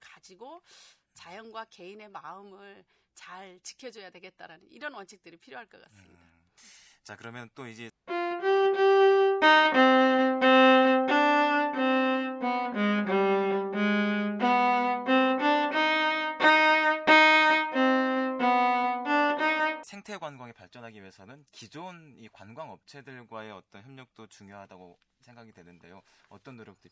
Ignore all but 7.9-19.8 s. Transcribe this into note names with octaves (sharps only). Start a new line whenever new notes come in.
F4
G4
G4
D#4
C4
C4
D4
C4
B3
G#3
G3
G#3
B3
C4
D4
D#4
D#4
D#4
C4
B3
D4
D#4